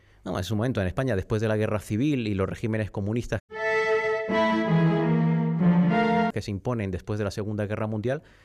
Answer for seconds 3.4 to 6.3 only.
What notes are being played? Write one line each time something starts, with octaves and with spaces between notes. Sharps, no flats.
A4 E5
A3 E4
D#3 E3 G#3 E4 G#4
E3 A#3
D3 F3 F#3
A3 A#4 F5